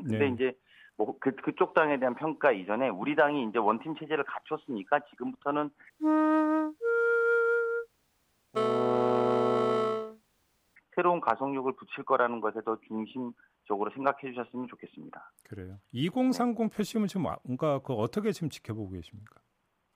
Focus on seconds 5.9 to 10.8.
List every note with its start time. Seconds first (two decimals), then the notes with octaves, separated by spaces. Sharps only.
6.01 D#4
6.82 A#4
8.56 B2 A3